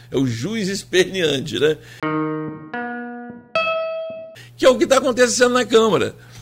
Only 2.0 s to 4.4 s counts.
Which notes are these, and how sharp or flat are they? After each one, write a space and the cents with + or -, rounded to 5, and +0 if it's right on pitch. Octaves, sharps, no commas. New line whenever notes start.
D#3 -10
B3 -45
E5 -30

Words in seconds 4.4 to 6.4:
que é o que está acontecendo na Câmara.